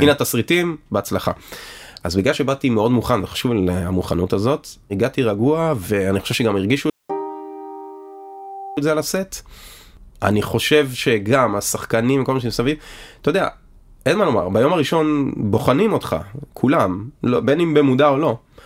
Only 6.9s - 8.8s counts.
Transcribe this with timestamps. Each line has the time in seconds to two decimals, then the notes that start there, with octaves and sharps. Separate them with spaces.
7.09 D#4 G4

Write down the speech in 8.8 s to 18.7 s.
את זה על הסט. אני חושב שגם השחקנים וכל מה שמסביב, אתה יודע, אין מה לומר, ביום הראשון בוחנים אותך, כולם, לא, בין אם במודע או לא.